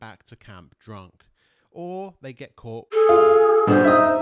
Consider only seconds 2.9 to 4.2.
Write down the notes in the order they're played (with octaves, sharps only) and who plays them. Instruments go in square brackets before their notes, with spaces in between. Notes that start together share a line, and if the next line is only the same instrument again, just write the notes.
[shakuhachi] G#4 [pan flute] A4
[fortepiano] F4
[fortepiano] G2 B2 [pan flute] C5
[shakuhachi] D#4 [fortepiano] E5 D#6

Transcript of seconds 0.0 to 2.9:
back to camp drunk or they get caught